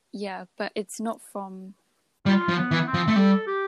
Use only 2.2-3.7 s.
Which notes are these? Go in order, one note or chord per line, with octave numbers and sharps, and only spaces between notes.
G3 F4
F3
B3
E3
C4
F3
A3
G3 A4
G4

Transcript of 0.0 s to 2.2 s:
Yeah, but it's not from